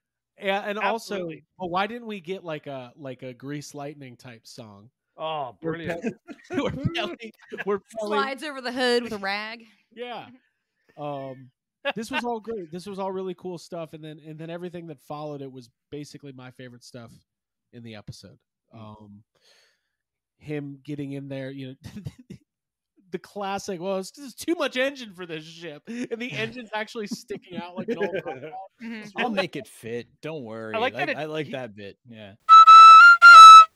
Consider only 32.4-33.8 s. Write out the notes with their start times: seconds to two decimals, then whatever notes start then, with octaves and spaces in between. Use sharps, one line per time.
32.50 E6
32.67 E6
33.00 F6
33.23 F6
33.34 E6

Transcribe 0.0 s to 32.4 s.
Yeah, and also, well, why didn't we get like a like a Grease Lightning type song? Oh, brilliant! we're Peli, we're Peli- Slides over the hood with a rag. yeah. Um, this was all great. This was all really cool stuff, and then and then everything that followed it was basically my favorite stuff in the episode. Um, him getting in there, you know. The classic, well, it's just too much engine for this ship, and the engine's actually sticking out like an old. Mhm. I'll make it fit. Don't worry. I like that it- I like he- that bit. Yeah.